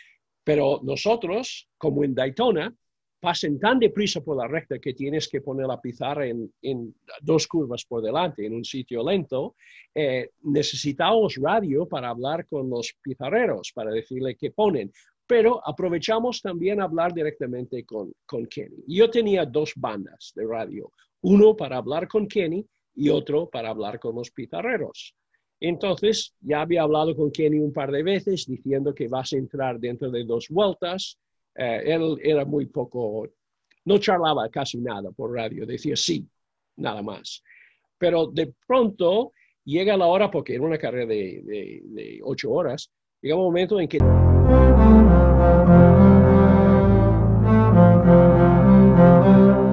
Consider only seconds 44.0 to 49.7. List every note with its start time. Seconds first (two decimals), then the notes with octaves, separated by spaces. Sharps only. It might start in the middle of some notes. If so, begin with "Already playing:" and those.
Already playing: F1 F2 C3
44.47 C2 C3 C4
44.77 A3
45.07 F3
45.37 F3
45.67 F1 F2 C3 F3
45.96 G3
46.26 G3
46.85 A1 A2
47.45 A3
47.74 F3
48.04 C2 C3 F3
48.34 F3
48.64 G3
48.94 F3
49.23 C2 C3 G3